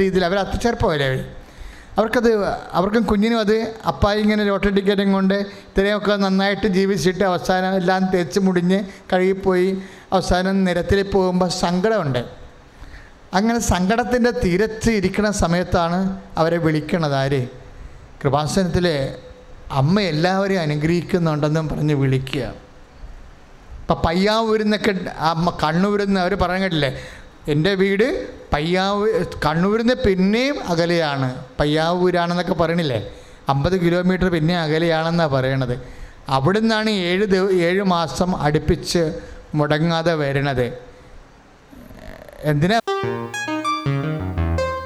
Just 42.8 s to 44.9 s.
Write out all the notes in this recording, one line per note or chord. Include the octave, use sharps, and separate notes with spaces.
G4
A#2
G#5
D#4
D6
C#3
D#3
F#2
E2
C5